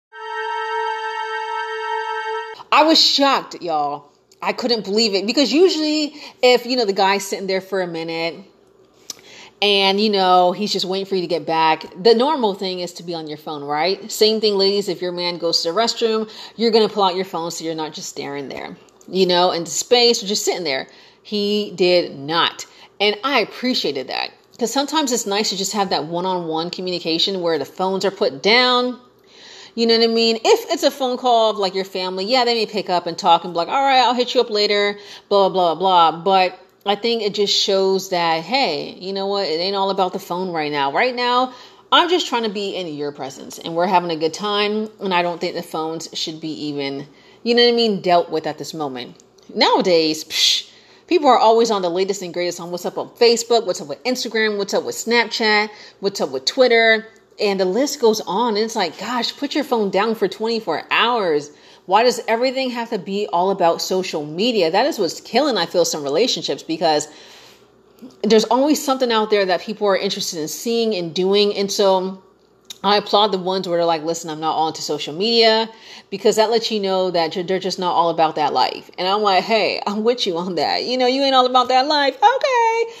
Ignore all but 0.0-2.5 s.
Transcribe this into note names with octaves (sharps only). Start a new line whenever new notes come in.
A4 A#5 G6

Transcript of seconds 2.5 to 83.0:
I was shocked, y'all. I couldn't believe it because usually, if you know the guy's sitting there for a minute, and you know he's just waiting for you to get back. The normal thing is to be on your phone right? Same thing ladies if your man goes to the restroom you're going to pull out your phone so you're not just staring there you know into space or just sitting there. He did not. And i appreciated that. Because sometimes it's nice to just have that one-on-one communication where the phones are put down you know what I mean? If it's a phone call of like your family, yeah, they may pick up and talk and be like, all right, I'll hit you up later, blah, blah, blah, blah. But I think it just shows that, hey, you know what? It ain't all about the phone right now. Right now, I'm just trying to be in your presence and we're having a good time. And I don't think the phones should be even, you know what I mean, dealt with at this moment. Nowadays, psh, people are always on the latest and greatest on what's up on Facebook, what's up with Instagram, what's up with Snapchat, what's up with Twitter. And the list goes on. And it's like, gosh, put your phone down for 24 hours. Why does everything have to be all about social media? That is what's killing, I feel, some relationships because there's always something out there that people are interested in seeing and doing. And so I applaud the ones where they're like, listen, I'm not all into social media because that lets you know that they're just not all about that life. And I'm like, hey, I'm with you on that. You know, you ain't all about that life. Okay.